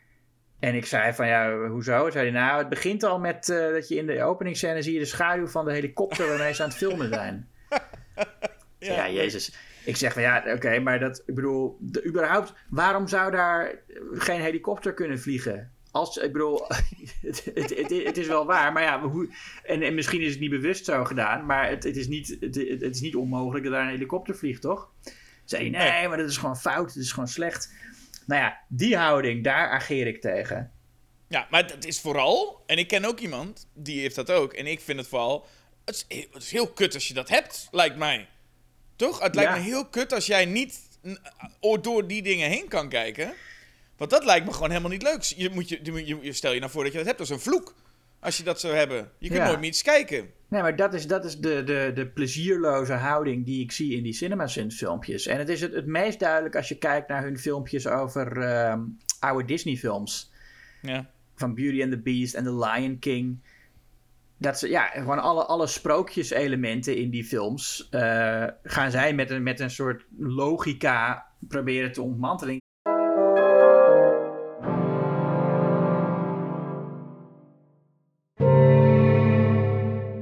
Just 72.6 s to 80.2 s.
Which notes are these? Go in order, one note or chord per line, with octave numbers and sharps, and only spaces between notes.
G#3 E4 B4
G3
C4 G#4 G#5
A#3 C4 G#5
D#3
B2 D3 E3 F3 G3
G#2 C#3 G3 A3 A#4 C5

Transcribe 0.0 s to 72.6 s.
En ik zei van ja, hoezo? Zei hij nou, het begint al met dat je in de openingsscène zie je de schaduw van de helikopter waarmee ze aan het filmen zijn. ja. ja, jezus. Ik zeg van ja, oké, maar dat, ik bedoel, de, überhaupt, waarom zou daar geen helikopter kunnen vliegen? Als, ik bedoel, het, het, het, het, is wel waar, maar ja, hoe, en, en misschien is het niet bewust zo gedaan, maar het, het, is, niet, het, is niet onmogelijk dat daar een helikopter vliegt, toch? Zei je, nee, maar dat is gewoon fout, het is gewoon slecht. Nou ja, die houding, daar ageer ik tegen. Ja, maar het is vooral, en ik ken ook iemand, die heeft dat ook, en ik vind het vooral, het is, het is heel kut als je dat hebt, lijkt mij. Toch? Het lijkt me heel kut als jij niet door die dingen heen kan kijken. Want dat lijkt me gewoon helemaal niet leuk. Je, moet je, je, je stel je nou voor dat je dat hebt als een vloek. Als je dat zou hebben. Je kunt nooit meer iets kijken. Nee, maar dat is, dat is de, de, de plezierloze houding die ik zie in die CinemaSins filmpjes. En het is het, het meest duidelijk als je kijkt naar hun filmpjes over uh, oude Disney films. Ja. Van Beauty and the Beast en The Lion King. Dat ze, ja, gewoon alle, alle sprookjeselementen in die films uh, gaan zij met een, met een soort logica proberen te ontmantelen.